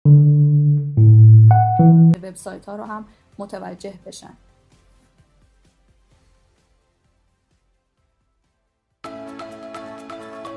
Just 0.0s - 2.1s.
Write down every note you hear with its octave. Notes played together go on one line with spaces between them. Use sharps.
D3
A2
F#5
E3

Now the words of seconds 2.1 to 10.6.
وبسایت ها رو هم متوجه بشن.